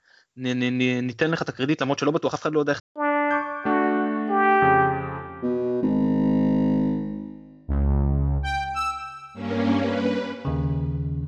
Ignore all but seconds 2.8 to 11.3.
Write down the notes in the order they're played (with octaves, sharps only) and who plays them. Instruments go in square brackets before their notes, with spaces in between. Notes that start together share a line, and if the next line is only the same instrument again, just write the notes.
[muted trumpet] D4
[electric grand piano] C#6 D6 G6
[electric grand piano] A3 D4 [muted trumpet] F#4
[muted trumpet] G4
[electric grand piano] F2 C#3
[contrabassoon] B2
G#1
[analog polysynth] C#2
G5
E6
[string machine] G2 A#3 C#4
B4
[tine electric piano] D#2 C#3